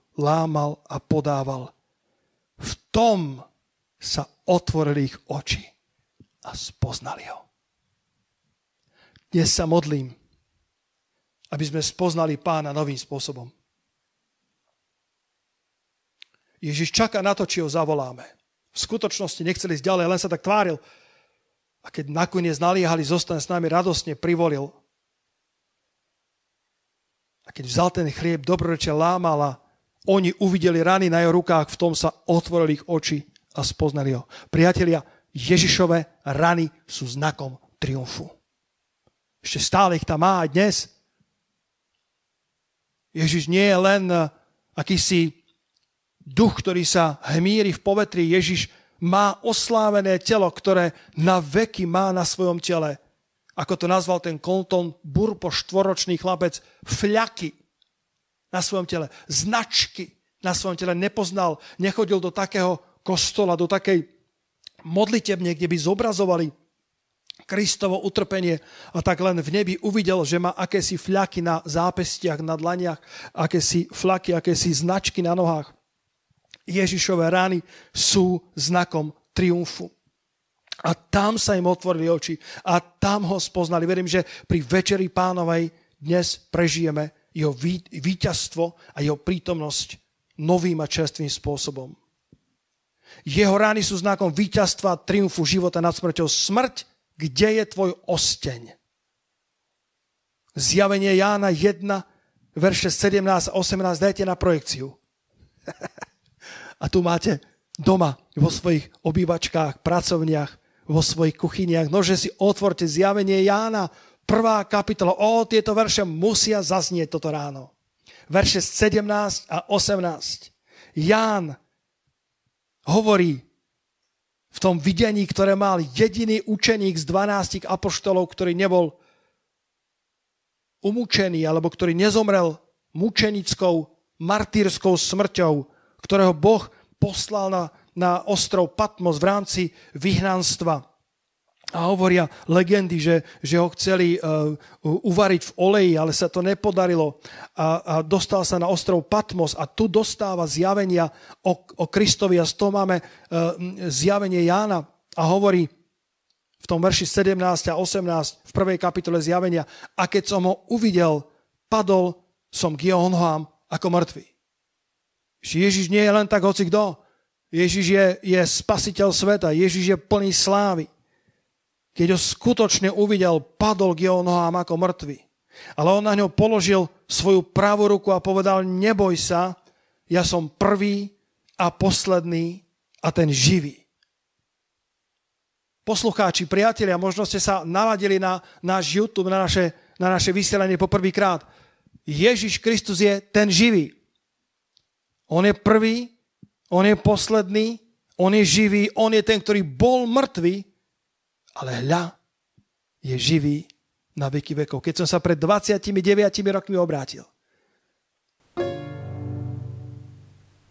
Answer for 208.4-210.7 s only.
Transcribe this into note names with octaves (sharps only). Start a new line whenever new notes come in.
G2 B2 D3 F4 C#5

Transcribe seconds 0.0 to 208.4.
lámal a podával. V tom sa otvorili ich oči a spoznali ho. Dnes sa modlím, aby sme spoznali pána novým spôsobom. Ježiš čaká na to, či ho zavoláme. V skutočnosti nechceli ísť ďalej, len sa tak tváril. A keď nakoniec naliehali, zostane s nami, radostne privolil. A keď vzal ten chlieb, dobroreče lámal oni uvideli rany na jeho rukách, v tom sa otvorili ich oči a spoznali ho. Priatelia, Ježišové rany sú znakom triumfu. Ešte stále ich tam má aj dnes. Ježiš nie je len eh, akýsi duch, ktorý sa hmíri v povetri. Ježiš má oslávené telo, ktoré na veky má na svojom tele. Ako to nazval ten Colton Burpo, štvoročný chlapec, fľaky na svojom tele, značky na svojom tele. Nepoznal, nechodil do takého kostola, do takej modlitebne, kde by zobrazovali Kristovo utrpenie a tak len v nebi uvidel, že má akési fľaky na zápestiach, na dlaniach, akési flaky, akési značky na nohách. Ježišové rány sú znakom triumfu. A tam sa im otvorili oči a tam ho spoznali. Verím, že pri Večeri pánovej dnes prežijeme jeho víťazstvo a jeho prítomnosť novým a čerstvým spôsobom. Jeho rány sú znakom víťazstva triumfu života nad smrťou. Smrť kde je tvoj osteň? Zjavenie Jána 1, verše 17 a 18, dajte na projekciu. a tu máte doma, vo svojich obývačkách, pracovniach, vo svojich kuchyniach. Nože si otvorte zjavenie Jána, prvá kapitola. O, tieto verše musia zaznieť toto ráno. Verše 17 a 18. Ján hovorí v tom videní, ktoré mal jediný učeník z 12 apoštolov, ktorý nebol umúčený alebo ktorý nezomrel mučenickou, martýrskou smrťou, ktorého Boh poslal na, na ostrov Patmos v rámci vyhnanstva. A hovoria legendy, že, že ho chceli uh, uvariť v oleji, ale sa to nepodarilo. A, a dostal sa na ostrov Patmos a tu dostáva zjavenia o, o Kristovi a z toho máme uh, zjavenie Jána a hovorí v tom verši 17 a 18 v prvej kapitole zjavenia a keď som ho uvidel, padol som k jeho nohám ako mŕtvy. Ježiš nie je len tak hoci kto. Ježiš je, je spasiteľ sveta. Ježiš je plný slávy keď ho skutočne uvidel, padol k jeho nohám ako mŕtvy. Ale on na ňo položil svoju pravú ruku a povedal, neboj sa, ja som prvý a posledný a ten živý. Poslucháči, priatelia, možno ste sa naladili na náš YouTube, na naše, na naše vysielanie poprvýkrát. Ježiš Kristus je ten živý. On je prvý, on je posledný, on je živý, on je ten, ktorý bol mŕtvý ale hľa je živý na veky vekov. Keď som sa pred 29 rokmi obrátil,